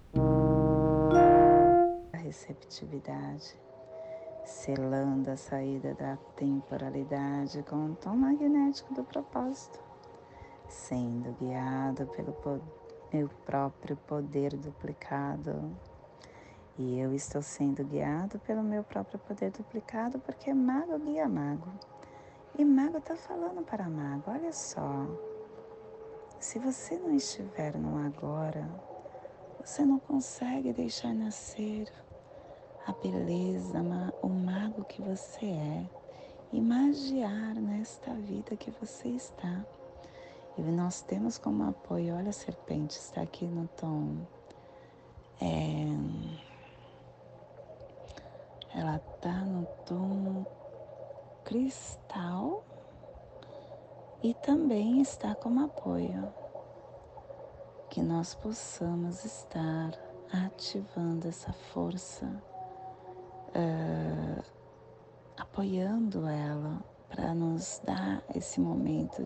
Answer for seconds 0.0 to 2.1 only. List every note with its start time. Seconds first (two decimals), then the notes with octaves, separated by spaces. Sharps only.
0.16 C2 D#3
1.11 F4 F5